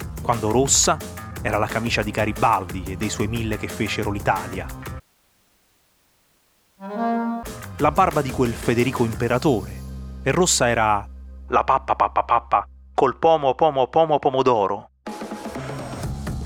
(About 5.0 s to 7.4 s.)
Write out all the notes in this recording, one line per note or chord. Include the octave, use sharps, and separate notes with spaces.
G3
G#3
A#3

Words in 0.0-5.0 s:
quando rossa era la camicia di Garibaldi e dei suoi mille che fecero l'Italia,